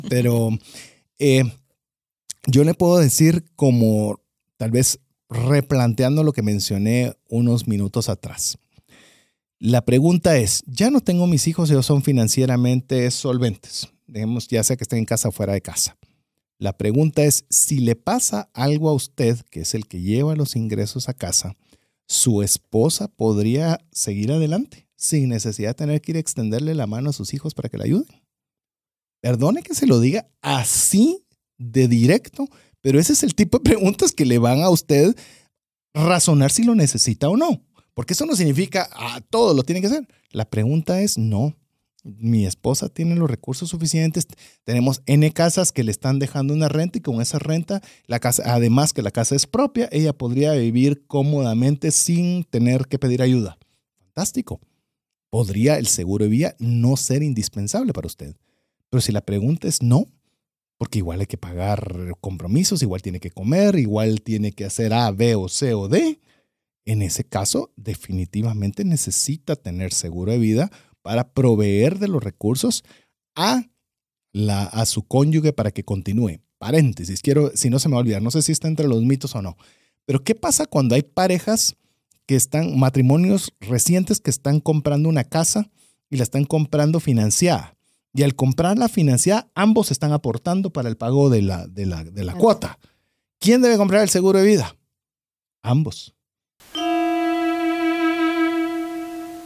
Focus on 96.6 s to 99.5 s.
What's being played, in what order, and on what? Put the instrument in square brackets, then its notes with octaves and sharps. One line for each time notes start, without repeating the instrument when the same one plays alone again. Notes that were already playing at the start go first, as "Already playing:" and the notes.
[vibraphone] D#4 F5 [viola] E4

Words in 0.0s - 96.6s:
Pero eh, yo le puedo decir como tal vez replanteando lo que mencioné unos minutos atrás. La pregunta es, ya no tengo mis hijos, ellos son financieramente solventes, digamos, ya sea que estén en casa o fuera de casa. La pregunta es, si le pasa algo a usted, que es el que lleva los ingresos a casa, ¿su esposa podría seguir adelante sin necesidad de tener que ir a extenderle la mano a sus hijos para que la ayuden? Perdone que se lo diga así de directo, pero ese es el tipo de preguntas que le van a usted razonar si lo necesita o no. Porque eso no significa, ah, todo lo tiene que hacer. La pregunta es, no, mi esposa tiene los recursos suficientes, tenemos N casas que le están dejando una renta y con esa renta, la casa, además que la casa es propia, ella podría vivir cómodamente sin tener que pedir ayuda. Fantástico. Podría el seguro de vida no ser indispensable para usted. Pero si la pregunta es no, porque igual hay que pagar compromisos, igual tiene que comer, igual tiene que hacer A, B o C o D. En ese caso, definitivamente necesita tener seguro de vida para proveer de los recursos a, la, a su cónyuge para que continúe. Paréntesis, quiero, si no se me va a olvidar, no sé si está entre los mitos o no, pero ¿qué pasa cuando hay parejas que están, matrimonios recientes que están comprando una casa y la están comprando financiada? Y al comprar la financiada, ambos están aportando para el pago de la, de la, de la cuota. ¿Quién debe comprar el seguro de vida? Ambos.